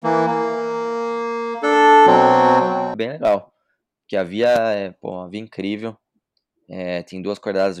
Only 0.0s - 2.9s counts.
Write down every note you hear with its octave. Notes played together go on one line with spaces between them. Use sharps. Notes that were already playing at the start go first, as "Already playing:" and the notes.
E3 A#3
A#3
D4 A4
B2 F#3 C4